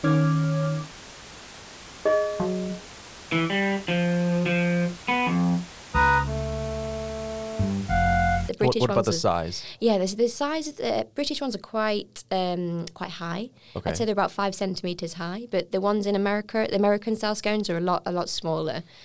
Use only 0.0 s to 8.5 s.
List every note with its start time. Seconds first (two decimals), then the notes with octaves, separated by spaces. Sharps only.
0.04 D#3 C#4 C#5 D6 F6 G#6
2.05 G#4 D#5
2.40 F#3
3.32 E3
3.50 G3
3.88 F3
4.46 F3
5.08 B3
5.27 F2
5.94 C#2 B4 A#5 D#6
6.26 A3
7.59 G2
7.89 F1 F5 F#5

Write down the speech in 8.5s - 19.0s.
The British what, what ones about the size? Yeah, the, the size. The British ones are quite um, quite high. Okay. I'd say they're about five centimeters high. But the ones in America, the American style scones are a lot a lot smaller,